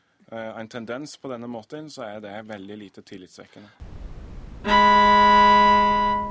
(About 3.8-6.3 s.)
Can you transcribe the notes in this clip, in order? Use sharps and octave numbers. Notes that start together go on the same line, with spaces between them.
G#3 B5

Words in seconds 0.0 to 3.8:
en tendens på denne måten, så er det veldig lite tillitsvekkende.